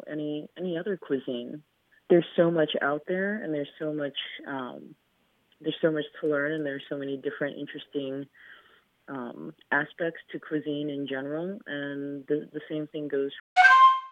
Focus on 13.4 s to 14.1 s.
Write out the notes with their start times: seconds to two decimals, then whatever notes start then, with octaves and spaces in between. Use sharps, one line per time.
13.57 F#5
13.63 G6
13.70 C6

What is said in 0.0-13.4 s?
any any other cuisine. There's so much out there, and there's so much um, there's so much to learn, and there's so many different interesting um, aspects to cuisine in general. And the the same thing goes